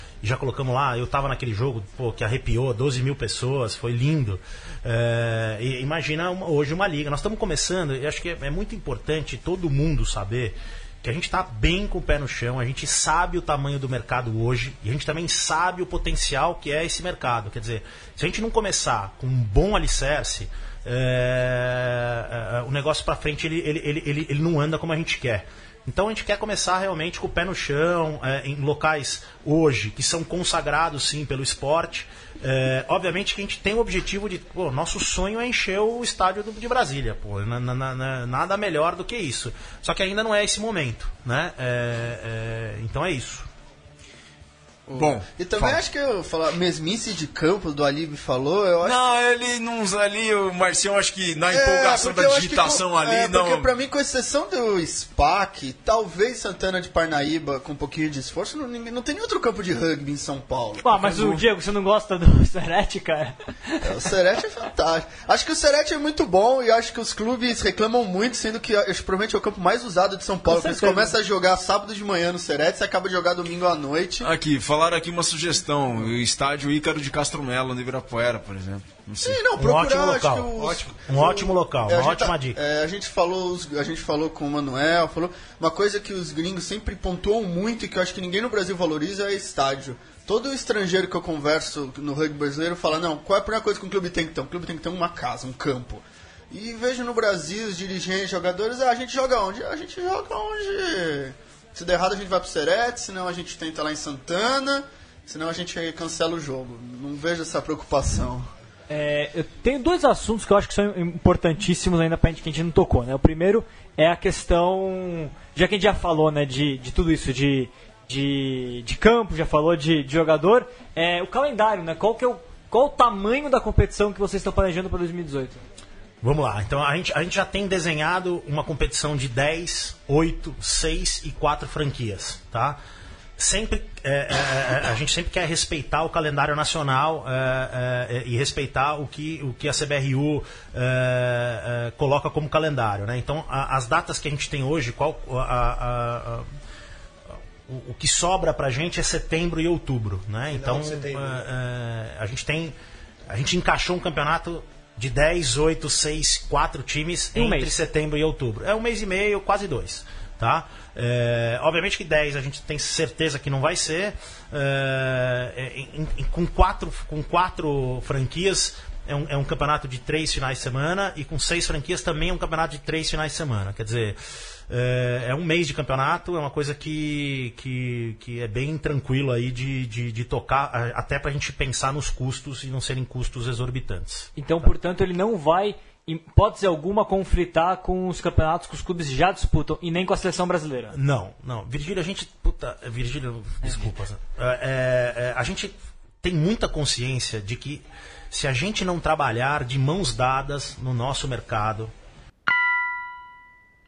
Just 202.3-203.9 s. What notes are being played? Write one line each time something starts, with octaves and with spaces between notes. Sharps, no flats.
B5 F6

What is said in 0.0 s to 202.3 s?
já colocamos lá, eu tava naquele jogo pô, que arrepiou 12 mil pessoas, foi lindo. É, imagina uma- hoje uma liga. Nós estamos começando, e acho que é, é muito importante todo mundo saber que a gente está bem com o pé no chão, a gente sabe o tamanho do mercado hoje e a gente também sabe o potencial que é esse mercado. Quer dizer, se a gente não começar com um bom alicerce, é, é, o negócio para frente ele, ele, ele, ele, ele não anda como a gente quer. Então a gente quer começar realmente com o pé no chão, é, em locais hoje que são consagrados sim pelo esporte. É, obviamente que a gente tem o objetivo de. Pô, nosso sonho é encher o estádio do- de Brasília. Pô, na- na- na- nada melhor do que isso. Só que ainda não é esse momento. Né? É, é, então é isso. Bom, E também fala. acho que eu falar mesmice de campo do Alib falou, eu acho Não, ele não usa ali, o Marcião, acho que na É, empolgação da digitação com- ali, é, não. Porque pra mim, com exceção do SPAC, talvez Santana de Parnaíba, com um pouquinho de esforço, não, ninguém- não tem nenhum outro campo de rugby em São Paulo. Ah, mas o Diego, você não gosta do Serete, cara? É, o Serete é fantástico. Acho que o Serete é muito bom e acho que os clubes reclamam muito, sendo que acho provavelmente é o campo mais usado de São Paulo. Com Porque você certeza. começa a jogar sábado de manhã no Serete, você acaba de jogar domingo à noite. Aqui, falaram aqui uma sugestão, o estádio Ícaro de Castro Melo, no Ibirapuera, por exemplo. Não sei. Sim, não, Um procurar, ótimo acho local. que os- Ótimo. Um ótimo local, É, a uma gente ótima tá- dica. é, a gente falou, a gente falou com o Manuel, falou uma coisa que os gringos sempre pontuam muito e que eu acho que ninguém no Brasil valoriza é estádio. Todo estrangeiro que eu converso no rugby brasileiro fala, não, qual é a primeira coisa que um clube tem que ter? Um clube tem que ter uma casa, um campo. E vejo no Brasil os dirigentes, jogadores, ah, a gente joga onde? A gente joga onde? Se der errado a gente vai pro Serete, senão a gente tenta lá em Santana, senão a gente cancela o jogo. Não vejo essa preocupação. É, eu tenho dois assuntos que eu acho que são importantíssimos ainda pra gente que a gente não tocou, né? O primeiro é a questão, já que a gente já falou, né, de, de tudo isso, de, de, de campo, já falou de, de jogador, é o calendário, né? Qual que é o, qual o tamanho da competição que vocês estão planejando para 2018? Vamos lá, então a gente, a gente já tem desenhado uma competição de 10, 8, 6 e 4 franquias, tá? sempre é, é, é, a gente sempre quer respeitar o calendário nacional é, é, e respeitar o que, o que a CBRU é, coloca como calendário. Né? Então, a, as datas que a gente tem hoje, qual, a, a, o, o, que sobra para a gente é setembro e outubro. Né? Então, a gente tem. A gente encaixou um campeonato de 10, 8, 6, 4 times um entre mês. setembro e outubro. É um mês e meio, quase dois. Tá? É, obviamente que 10 a gente tem certeza que não vai ser. É, em, em, com, quatro, com quatro franquias é um, é um, campeonato de três finais de semana e com seis franquias também é um campeonato de três finais de semana. Quer dizer, é, é um mês de campeonato, é uma coisa que, que, que é bem tranquilo aí de, de, de tocar, até para a gente pensar nos custos e não serem custos exorbitantes. Então, tá? portanto, ele não vai em hipótese alguma, conflitar com os campeonatos que os clubes já disputam e nem com a seleção brasileira. Não, não. Virgílio, a gente. Puta, Virgílio, desculpa. É, é, é, a gente tem muita consciência de que se a gente não trabalhar de mãos dadas no nosso mercado,